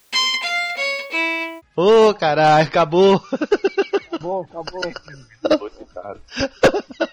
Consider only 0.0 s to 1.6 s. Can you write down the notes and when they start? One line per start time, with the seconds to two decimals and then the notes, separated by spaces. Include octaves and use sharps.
0.13 C6
0.43 F5
0.77 C#5
1.11 E4